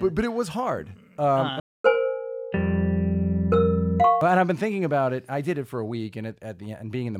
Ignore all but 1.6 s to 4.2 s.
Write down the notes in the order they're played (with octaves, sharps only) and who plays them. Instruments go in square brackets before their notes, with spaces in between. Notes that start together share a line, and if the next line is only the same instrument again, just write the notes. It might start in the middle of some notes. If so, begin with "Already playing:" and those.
[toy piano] A#4 C5 G#5
[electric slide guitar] F2 G3
[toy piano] A#4 E6
F5 C#6